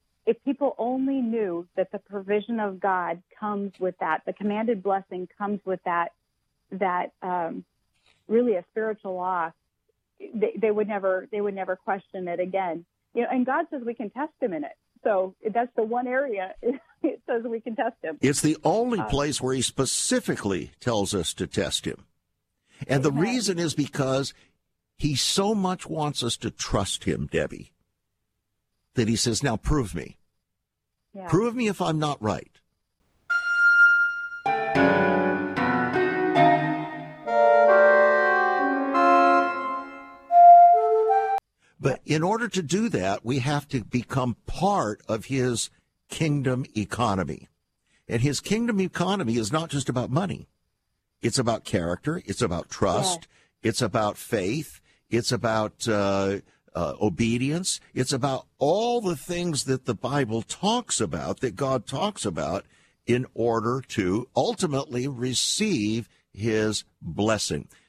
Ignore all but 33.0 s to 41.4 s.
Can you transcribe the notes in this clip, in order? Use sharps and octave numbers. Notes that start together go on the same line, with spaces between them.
F6
A3 G5
G2 F#3 G#3 C#4 D4
F2 B2 B3
D#4 F#4
D#3 C4 D#4 D#5 F5 A5
A3 A#4 D5 F5
F#4 G4 C5
A2 C4 C#4
F4 C6 E6
F5
A4
A4
G5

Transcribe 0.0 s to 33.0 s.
If people only knew that the provision of God comes with that, the commanded blessing comes with that, that um, really a spiritual law, they, they would never they would never question it again. You know, and God says we can test Him in it. So that's the one area it says we can test Him. It's the only uh, place where he specifically tells us to test him. And the reason is because he so much wants us to trust him, Debbie, that he says, now prove me. Yeah. Prove me if I'm not right.